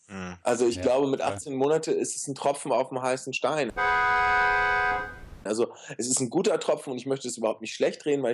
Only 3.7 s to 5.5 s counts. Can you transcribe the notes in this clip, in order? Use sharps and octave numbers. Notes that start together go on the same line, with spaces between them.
G#4 B4 C5 F#5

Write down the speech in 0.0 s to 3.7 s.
Mhm. Also ich ja, glaube, mit 18 ja. Monate ist es ein Tropfen auf dem heißen Stein.